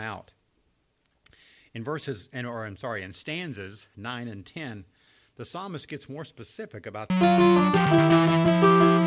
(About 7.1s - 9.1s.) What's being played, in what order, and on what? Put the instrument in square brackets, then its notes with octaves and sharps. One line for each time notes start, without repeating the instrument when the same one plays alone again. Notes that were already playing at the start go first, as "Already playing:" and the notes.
Already playing: [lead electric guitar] F#3
[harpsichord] F4
F4
D4
[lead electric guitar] F3 [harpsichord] G4
[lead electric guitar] D#3
[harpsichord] E4
[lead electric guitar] D#3
[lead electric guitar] E3 [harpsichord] E4
[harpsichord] E4
[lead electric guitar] F3 [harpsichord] E4
[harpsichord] G4
E4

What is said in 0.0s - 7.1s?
out. In verses, and, or I'm sorry, in stanzas 9 and 10, the psalmist gets more specific about